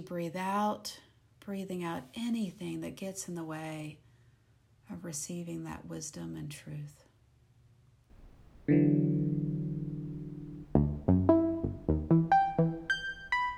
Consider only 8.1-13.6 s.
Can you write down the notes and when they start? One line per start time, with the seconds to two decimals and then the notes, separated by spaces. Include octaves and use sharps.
8.68 D3 E3 F#3
10.75 D2
11.08 F#2
11.29 E4
11.64 G1
11.89 D#2
12.11 E3
12.32 G5
12.59 E3
12.90 G6
13.32 B5